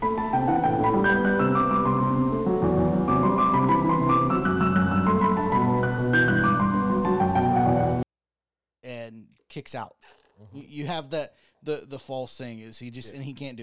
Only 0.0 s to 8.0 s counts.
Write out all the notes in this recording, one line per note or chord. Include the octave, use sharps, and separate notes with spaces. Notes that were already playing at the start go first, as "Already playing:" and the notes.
A3 B5
A3 A5
C3 G5
E3 F#5
A2 G5
A2 B5
G3
G6
B3
G3 F#6
C3 E6
B3 D6
G3 D6
C3 C6
C3
C3
A3
F#3
E2
E2
F#3
C3 D6
G3 C6
G3 D6
C3 B5
E3 B5
E3
C6
C3
D6
C3
F#3 E6
F#2 F#6
F#2 E6
F#2 F#6
G2 E6
A3 C6
A3 B5
G2 A5
B2 B5
B3
B3 F#6
B2
E3 G6
G2 F#6
G2 D6
G2 C6
B3
F#3 C6
F#3 A5
F#2 G5
B2 G5
B2
F#5
E2
F#5
B2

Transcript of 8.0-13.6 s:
and kicks out. Mm-hmm. You, you have that the the false thing is he just and he can't do